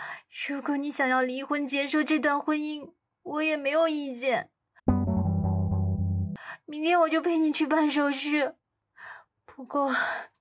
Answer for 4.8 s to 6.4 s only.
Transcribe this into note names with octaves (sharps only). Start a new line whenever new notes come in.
F#2 G3 B3
F#3 A3
F#2
E3 G3
F#2
F#2
F#2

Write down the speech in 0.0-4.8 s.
如果你想要离婚，结束这段婚姻，我也没有意见。